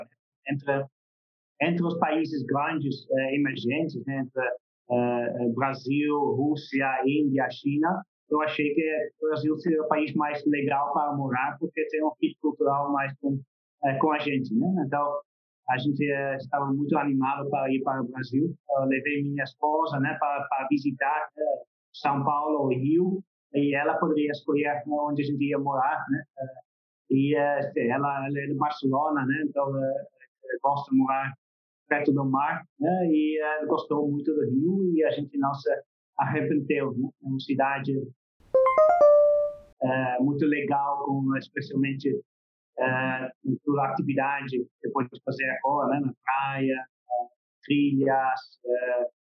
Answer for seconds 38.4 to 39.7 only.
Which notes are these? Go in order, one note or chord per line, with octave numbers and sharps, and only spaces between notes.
C5
C6
D#5
F5
D5